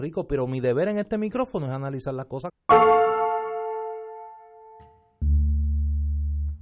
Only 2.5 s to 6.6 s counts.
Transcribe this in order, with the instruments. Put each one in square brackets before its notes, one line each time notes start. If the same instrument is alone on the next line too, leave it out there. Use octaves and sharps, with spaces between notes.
[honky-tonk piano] A4 F5 C#6
[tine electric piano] D2